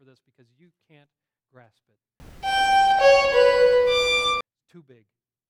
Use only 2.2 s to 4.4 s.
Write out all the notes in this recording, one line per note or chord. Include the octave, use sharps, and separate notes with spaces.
G5
C#5
B4
D6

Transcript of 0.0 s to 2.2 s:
this because you can't grasp it.